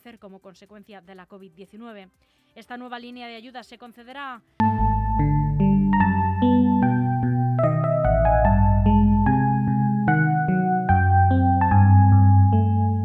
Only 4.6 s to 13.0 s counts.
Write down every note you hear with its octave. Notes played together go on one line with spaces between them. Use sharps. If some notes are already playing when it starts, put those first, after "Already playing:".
Already playing: G#2 A3 A5
G#1
D3
G3
A#5
F#2 A5
B3
B2 G5
B2
E5
D#3 D#5
E5
A1 F#5
G#5
G2 A5
G#3
C3 G#5
C3
D#3 F#5
F#3
F#2 G5
C4
A5
G2 G#5
G2
A3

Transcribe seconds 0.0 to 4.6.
hacer como consecuencia de la COVID-19. Esta nueva línea de ayuda se concederá